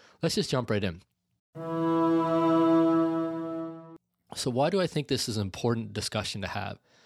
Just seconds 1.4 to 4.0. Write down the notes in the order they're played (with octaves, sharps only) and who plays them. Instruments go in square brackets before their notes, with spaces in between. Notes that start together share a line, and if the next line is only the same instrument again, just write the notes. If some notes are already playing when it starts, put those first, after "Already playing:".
[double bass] E3 E4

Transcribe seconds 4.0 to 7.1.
So, why do I think this is an important discussion to have?